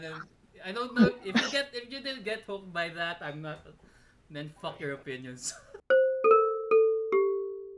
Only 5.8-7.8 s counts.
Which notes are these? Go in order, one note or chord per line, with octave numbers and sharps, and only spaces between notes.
C5
A4
A#4
A4
G4